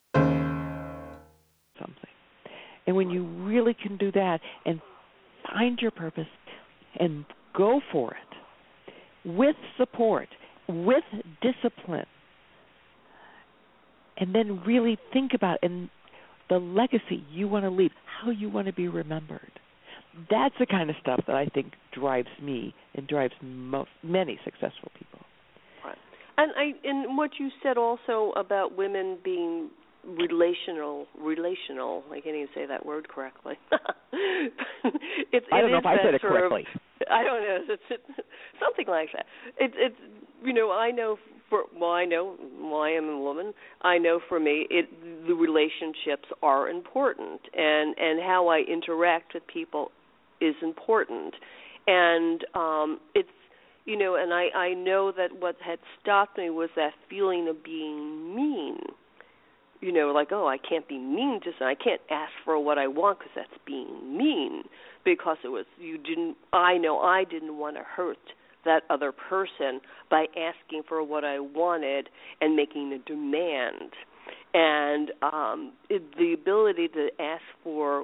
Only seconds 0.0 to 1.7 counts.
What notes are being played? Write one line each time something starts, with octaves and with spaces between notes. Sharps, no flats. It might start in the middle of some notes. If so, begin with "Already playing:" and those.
D#2 C#3 C5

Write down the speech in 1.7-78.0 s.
something." And when you really can do that and find your purpose and go for it with support, with discipline, and then really think about and the legacy you want to leave, how you want to be remembered. That's the kind of stuff that I think drives me and drives most, many successful people. Right. And I and what you said also about women being relational relational I can't even say that word correctly. it's I don't know if I said it sort of- correctly. I don't know. It's, it's something like that. It's it's you know I know for well I know well I am a woman. I know for me it the relationships are important and and how I interact with people is important and um it's you know, and I I know that what had stopped me was that feeling of being mean. You know, like oh, I can't be mean to someone. I can't ask for what I want because that's being mean. Because it was you didn't. I know I didn't want to hurt that other person by asking for what I wanted and making a demand. And um, it, the ability to ask for